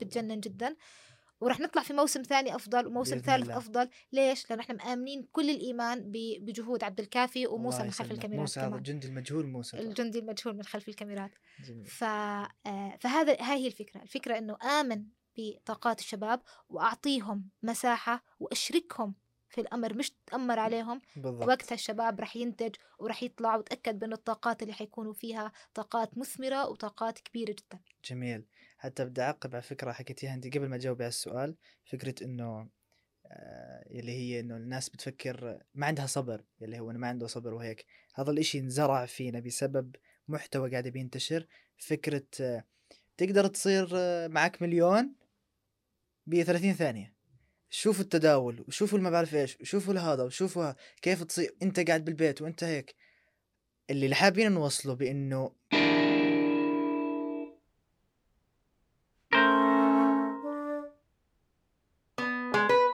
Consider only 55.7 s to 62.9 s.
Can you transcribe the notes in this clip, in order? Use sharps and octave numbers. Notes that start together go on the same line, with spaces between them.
D4 E4 G4 G#4 A#4 D5
A3 C#4 A#4 C5
D4
B3
G#3
B4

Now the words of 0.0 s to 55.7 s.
بتجنن جدا ورح نطلع في موسم ثاني أفضل وموسم ثالث الله. أفضل ليش لأنه إحنا مآمنين كل الإيمان بجهود عبد الكافي وموسى من خلف. الكاميرات موسى هذا الجندي المجهول موسى. الجندي المجهول من خلف الكاميرات. ف... آه، فهذا هاي هي الفكرة الفكرة أنه آمن بطاقات الشباب وأعطيهم مساحة وأشركهم في الأمر مش تأمر عليهم. بالضبط. وقتها الشباب رح ينتج ورح يطلع وتأكد بأن الطاقات اللي حيكونوا فيها طاقات مثمرة وطاقات كبيرة جدا. جميل. حتى بدي أعقب على فكرة حكيتيها انت قبل ما تجاوبي على السؤال. فكرة إنه آه، اللي هي إنه الناس بتفكر ما عندها صبر اللي هو ما عنده صبر وهيك. هذا الإشي انزرع فينا بسبب محتوى قاعد بينتشر. فكرة آه، تقدر تصير آه، معك مليون ب 30 ثانية. شوفوا التداول وشوفوا ما بعرف إيش وشوفوا هذا وشوفوا كيف تصير أنت قاعد بالبيت وأنت هيك. اللي حابين نوصله بإنه